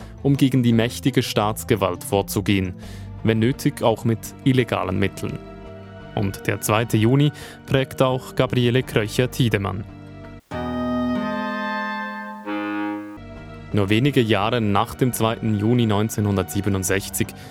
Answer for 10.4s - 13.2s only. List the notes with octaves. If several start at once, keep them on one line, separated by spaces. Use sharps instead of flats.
E2 B2 D#5
G#3 C5 A5
G#2